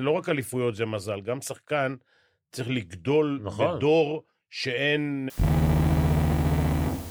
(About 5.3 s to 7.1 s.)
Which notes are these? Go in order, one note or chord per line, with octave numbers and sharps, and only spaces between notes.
F#1 D#2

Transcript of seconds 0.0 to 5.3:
לא רק אליפויות זה מזל, גם שחקן צריך לגדול נכון. בדור שאין